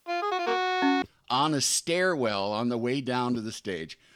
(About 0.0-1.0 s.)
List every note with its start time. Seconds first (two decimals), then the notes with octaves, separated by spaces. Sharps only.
0.08 F4
0.22 G#4
0.31 F#4
0.38 F4
0.46 A#3 F#4
0.82 C#4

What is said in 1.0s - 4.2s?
on a stairwell on the way down to the stage,